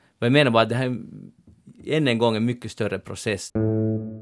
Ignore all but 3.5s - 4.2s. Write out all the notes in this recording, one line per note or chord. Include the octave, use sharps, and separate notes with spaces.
A2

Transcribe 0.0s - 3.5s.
Och jag menar bara att det här är än en gång en mycket större process.